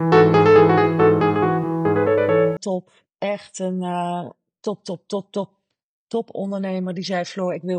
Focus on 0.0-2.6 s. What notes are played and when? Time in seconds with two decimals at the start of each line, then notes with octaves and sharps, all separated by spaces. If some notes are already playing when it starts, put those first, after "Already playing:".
Already playing: E3
0.12 G#2 F#4 A4
0.34 G#2 G#4
0.46 A4
0.56 E3 G#4
0.69 F#4
0.77 E3 G#4
0.99 G#2 F#4 A4
1.20 G#2 G#4
1.36 G#4
1.42 E3 F#4
1.63 E3
1.85 G#2 G#4
1.96 G#4 B4
2.06 G#2 A4 C#5
2.18 B4 D5
2.28 E3 A4 C#5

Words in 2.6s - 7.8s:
top echt een uh, top, top, top, top, top ondernemer. Die zei, Floor, ik wil